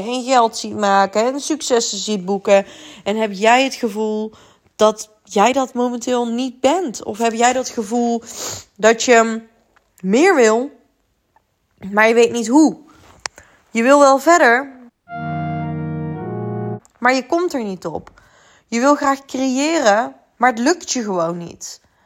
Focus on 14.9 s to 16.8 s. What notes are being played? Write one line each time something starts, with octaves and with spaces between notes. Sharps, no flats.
F#2 D#3 A#3 F5
A#4
A#2 F3 G#3 F#4